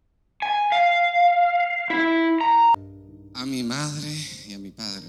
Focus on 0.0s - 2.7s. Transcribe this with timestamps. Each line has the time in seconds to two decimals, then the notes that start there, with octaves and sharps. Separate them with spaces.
0.42 G#5
0.72 F5
1.90 E4
2.41 A#5